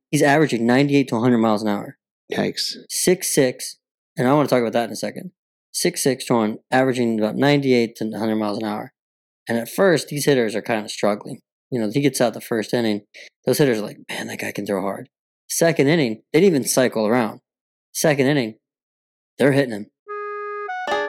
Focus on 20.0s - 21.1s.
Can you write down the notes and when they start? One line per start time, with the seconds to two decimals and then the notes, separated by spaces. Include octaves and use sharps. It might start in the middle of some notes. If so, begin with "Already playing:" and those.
20.09 G#4
20.68 F#5
20.87 D4 G#4 D5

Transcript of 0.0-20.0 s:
He's averaging 98 to 100 miles an hour. Yikes. Six six, and I want to talk about that in a second. Six six, throwing averaging about 98 to 100 miles an hour. And at first, these hitters are kind of struggling. You know, he gets out the first inning. Those hitters are like, man, that guy can throw hard. Second inning, they didn't even cycle around. Second inning, they're hitting him.